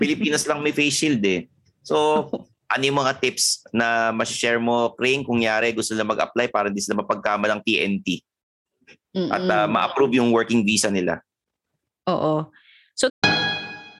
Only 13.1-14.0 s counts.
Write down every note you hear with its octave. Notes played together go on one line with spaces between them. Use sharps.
G#5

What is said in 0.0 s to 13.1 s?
Pilipinas lang may face shield eh. So, ano yung mga tips na share mo, Crane, kung yari gusto nila mag-apply para hindi sila mapagkamalang TNT at Mm-mm. uh, ma-approve yung working visa nila? Oo. So